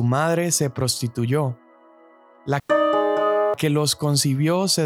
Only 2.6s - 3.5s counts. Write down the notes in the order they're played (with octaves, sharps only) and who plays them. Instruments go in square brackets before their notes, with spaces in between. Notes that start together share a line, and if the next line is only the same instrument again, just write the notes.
[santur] D#4 D5
G#3
G#3